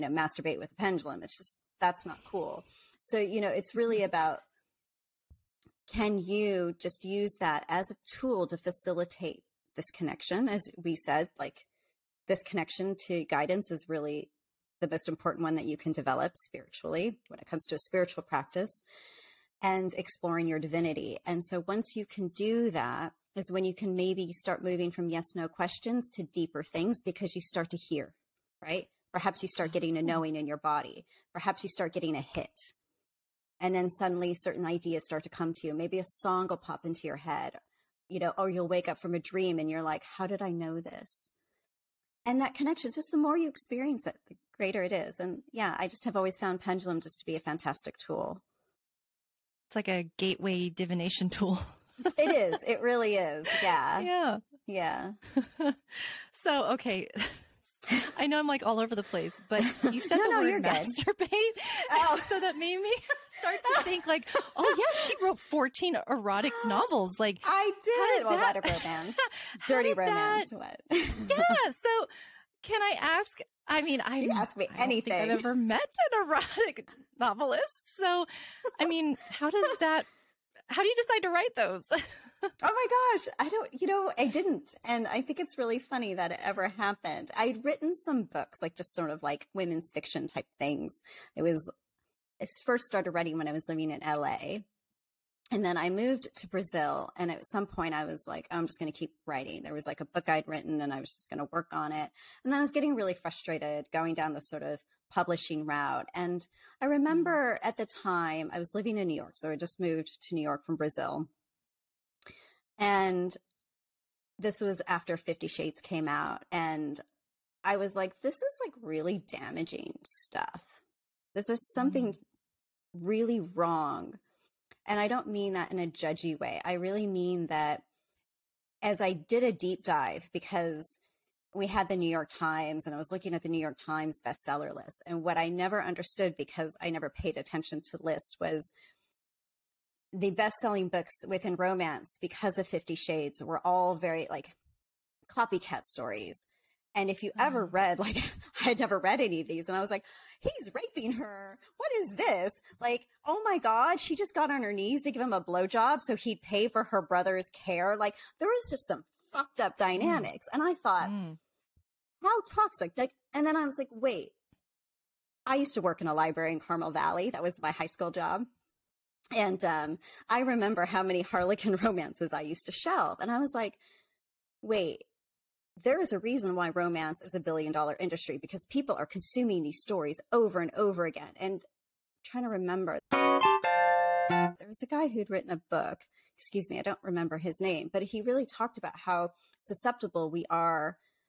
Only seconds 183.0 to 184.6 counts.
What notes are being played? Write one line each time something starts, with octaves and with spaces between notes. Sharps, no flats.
C#4 F#4 B4 C#5 D#5
G4 A5 C6
C5 D5 F5 A5
F3 F4 F#5 A5